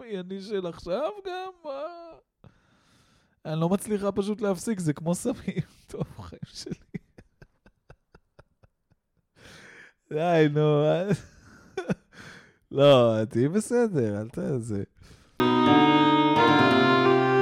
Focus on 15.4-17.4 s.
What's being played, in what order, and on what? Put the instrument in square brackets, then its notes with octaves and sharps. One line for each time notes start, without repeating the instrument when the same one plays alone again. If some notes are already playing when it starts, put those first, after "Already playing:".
Already playing: [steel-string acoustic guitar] B2 [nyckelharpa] D#4
[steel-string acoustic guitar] D3
[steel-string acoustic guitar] D#3 [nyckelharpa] F4
[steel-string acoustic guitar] D3
C3
C3
[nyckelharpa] G4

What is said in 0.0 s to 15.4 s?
היא אני של עכשיו גם? מה? אני לא מצליחה פשוט להפסיק, זה כמו סמים. טוב, חיים שלי. די, נו. לא, תהיי בסדר, אל ת... זה...